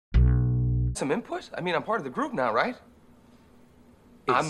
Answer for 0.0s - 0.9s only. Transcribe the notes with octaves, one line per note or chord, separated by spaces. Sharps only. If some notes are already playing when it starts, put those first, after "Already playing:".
B1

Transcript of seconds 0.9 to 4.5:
some input? I mean, I'm part of the group now, right? I'm